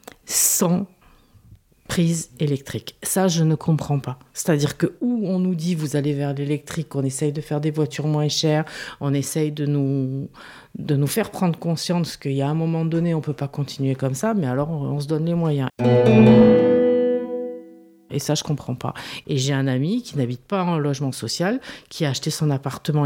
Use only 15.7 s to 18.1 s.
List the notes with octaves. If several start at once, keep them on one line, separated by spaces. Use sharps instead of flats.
B2
B3
B2
B2 A3
E3 B3
G2
G2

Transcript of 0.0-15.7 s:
sans électrique. Ça, je ne comprends pas. C'est-à-dire que où on nous dit vous allez vers l'électrique, on essaye de faire des voitures moins chères, on essaye de nous, de nous faire prendre conscience qu'il y a un moment donné, on peut pas continuer comme ça, mais alors on, se donne les moyens.